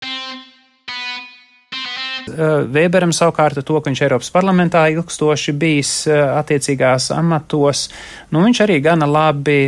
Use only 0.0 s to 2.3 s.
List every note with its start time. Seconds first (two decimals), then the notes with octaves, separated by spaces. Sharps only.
0.03 C4
0.89 B3
1.73 C4
1.86 B3
1.97 C4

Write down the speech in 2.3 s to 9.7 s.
Uh, Weberam savukārt to, ka viņš Eiropas parlamentā ilgstoši bijis uh, attiecīgās amatos, nu, viņš arī gana labi.